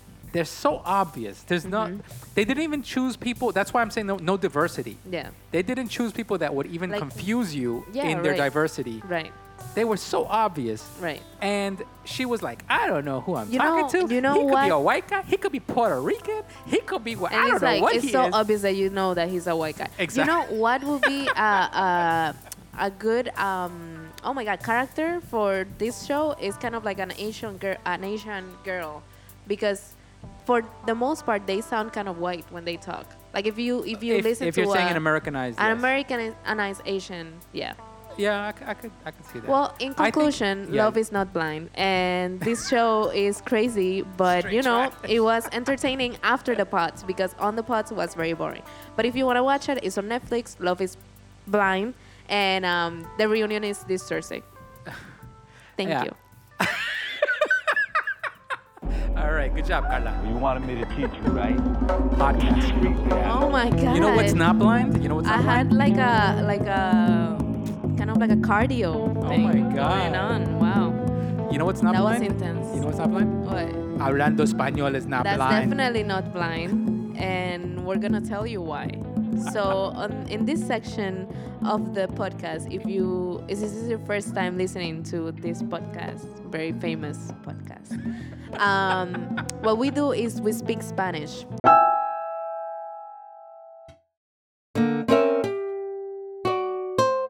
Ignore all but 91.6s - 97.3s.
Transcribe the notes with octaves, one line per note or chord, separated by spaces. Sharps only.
E5 G5 G#5 E6
D3 A#3
C4 C#4 A#4 E5
G4
F#4 D5
C5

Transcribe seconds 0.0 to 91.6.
They're so obvious. There's not. They didn't even choose people. That's why I'm saying no, no diversity. Yeah. They didn't choose people that would even Like- confuse you Yeah, in their right. diversity. Right. They were so obvious. Right. And she was like, I don't know who I'm You talking know- to. you know he could be what? a white guy. He could be Puerto Rican. He could be what I don't it's know like what it's he so is. obvious that you know that he's a white guy. Exactly. You know what would be a a, a good um oh my god character for this show is kind of like an Asian girl, an Asian girl, because for the most part they sound kind of white when they talk. Like if you if you if, listen if to you're saying a- an Americanized, an yes. Americanized Asian, yeah. Yeah, I, c- I could, I could see that. Well, in I think- conclusion, yeah. Love is not blind, and this show is crazy, but Straight you know, trash. it was entertaining after the pods because on the pods was very boring. But if you want to watch it, it's on Netflix. Love is blind, and um, the reunion is this Thursday. Thank Yeah. you. All right, good job, Carla. You wanted me to teach you, right? Podcast. Oh my god! You know what's not blind? You know what's I not had like a like a kind of like a cardio Oh thing my God. going on. Wow, You know what's not that was intense. You know what's not blind? What? Hablando español is not That's blind. definitely not blind, and we're gonna tell you why. So, on, in this section of the podcast, if you if this is your first time listening to this podcast, very famous podcast, um, what we do is we speak Spanish.